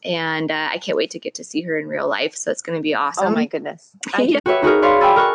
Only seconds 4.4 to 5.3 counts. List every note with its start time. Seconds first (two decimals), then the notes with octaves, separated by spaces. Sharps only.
4.46 F#4 G4 B4 C#5 E5
4.62 D#4 F#4 G#4 A#4
4.82 B4 C#5 D5 F5 C6
5.01 G5 G#5 B5 D6 E6 A6
5.16 A#4 C#6 F#6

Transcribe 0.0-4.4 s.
and uh, I can't wait to get to see her in real life. So it's going to be awesome. Oh my goodness. I yes.